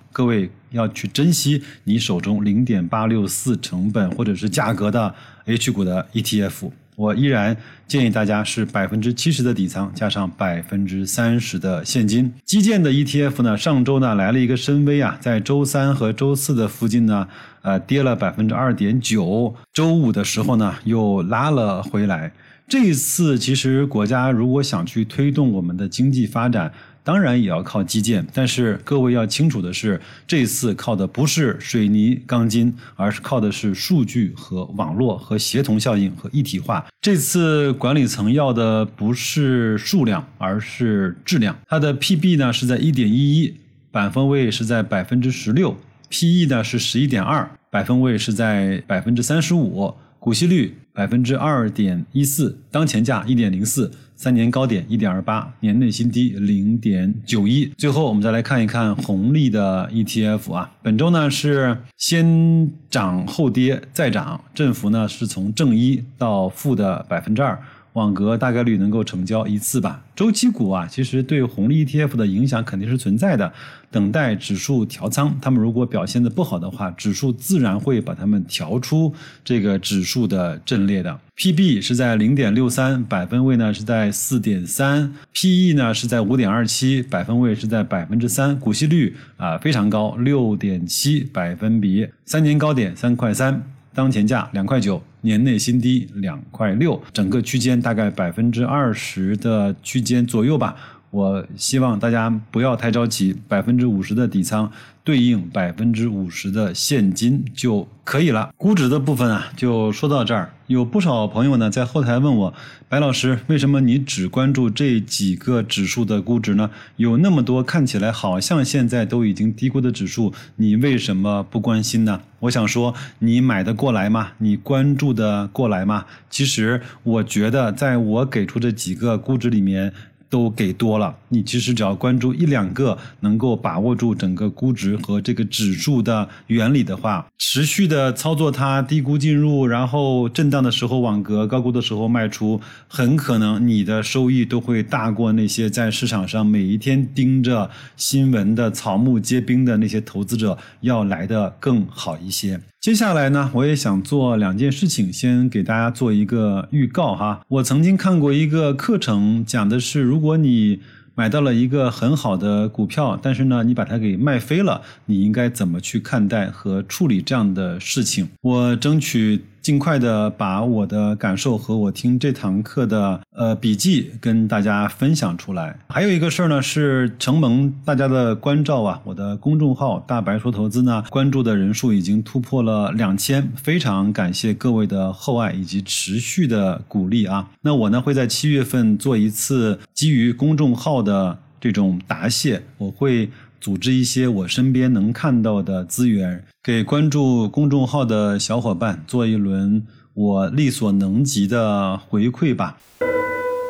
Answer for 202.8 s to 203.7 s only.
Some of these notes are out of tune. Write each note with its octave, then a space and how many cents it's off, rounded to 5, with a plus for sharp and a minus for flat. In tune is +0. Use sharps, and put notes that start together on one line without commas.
B4 +10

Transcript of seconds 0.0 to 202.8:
各位要去珍惜你手中零点八六四成本或者是价格的 H 股的 ETF。我依然建议大家是百分之七十的底仓加上百分之三十的现金。基建的 ETF 呢，上周呢来了一个深 V 啊，在周三和周四的附近呢，呃跌了百分之二点九，周五的时候呢又拉了回来。这一次其实国家如果想去推动我们的经济发展。当然也要靠基建，但是各位要清楚的是，这次靠的不是水泥钢筋，而是靠的是数据和网络和协同效应和一体化。这次管理层要的不是数量，而是质量。它的 PB 呢是在一点一一，百分位是在百分之十六，PE 呢是十一点二，百分位是在百分之三十五，股息率百分之二点一四，当前价一点零四。三年高点一点二八，年内新低零点九一。最后，我们再来看一看红利的 ETF 啊，本周呢是先涨后跌再涨，振幅呢是从正一到负的百分之二。网格大概率能够成交一次吧。周期股啊，其实对红利 ETF 的影响肯定是存在的。等待指数调仓，他们如果表现的不好的话，指数自然会把他们调出这个指数的阵列的。PB 是在零点六三，百分位呢是在四点三，PE 呢是在五点二七，百分位是在百分之三，股息率啊非常高，六点七百分比，三年高点三块三。当前价两块九，年内新低两块六，整个区间大概百分之二十的区间左右吧。我希望大家不要太着急，百分之五十的底仓对应百分之五十的现金就可以了。估值的部分啊，就说到这儿。有不少朋友呢在后台问我，白老师，为什么你只关注这几个指数的估值呢？有那么多看起来好像现在都已经低估的指数，你为什么不关心呢？我想说，你买得过来吗？你关注的过来吗？其实，我觉得在我给出这几个估值里面。都给多了，你其实只要关注一两个能够把握住整个估值和这个指数的原理的话，持续的操作它，低估进入，然后震荡的时候网格，高估的时候卖出，很可能你的收益都会大过那些在市场上每一天盯着新闻的草木皆兵的那些投资者要来的更好一些。接下来呢，我也想做两件事情，先给大家做一个预告哈。我曾经看过一个课程，讲的是如果你买到了一个很好的股票，但是呢，你把它给卖飞了，你应该怎么去看待和处理这样的事情？我争取。尽快的把我的感受和我听这堂课的呃笔记跟大家分享出来。还有一个事儿呢，是承蒙大家的关照啊，我的公众号“大白说投资”呢，关注的人数已经突破了两千，非常感谢各位的厚爱以及持续的鼓励啊。那我呢会在七月份做一次基于公众号的这种答谢，我会。组织一些我身边能看到的资源，给关注公众号的小伙伴做一轮我力所能及的回馈吧。